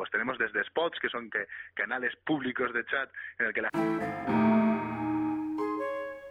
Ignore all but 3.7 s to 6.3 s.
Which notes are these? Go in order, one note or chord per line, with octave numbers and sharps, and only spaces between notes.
E3 A3 E4 G5
G#1 F5
E2 A#2 D#3 A3 G4
D#4 G#5
G#4 C6
C#5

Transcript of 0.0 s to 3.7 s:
Pues tenemos desde spots, que son que, canales públicos de chat en el que la